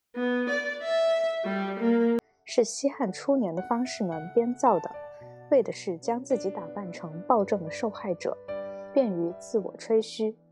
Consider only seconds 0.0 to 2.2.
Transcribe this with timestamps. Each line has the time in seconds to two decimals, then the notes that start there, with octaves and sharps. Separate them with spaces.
0.16 B3
0.49 D5
0.82 E5
1.44 G3
1.79 A#3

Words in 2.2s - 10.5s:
是西汉初年的方士们编造的，为的是将自己打扮成暴政的受害者，便于自我吹嘘、